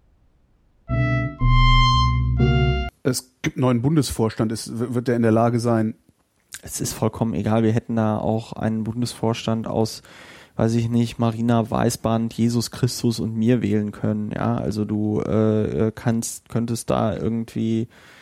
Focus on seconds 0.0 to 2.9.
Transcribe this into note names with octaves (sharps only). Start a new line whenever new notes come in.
C2 B2 D3 E5
D1 B2 C6
C2
C#3 A#3 F#4 F5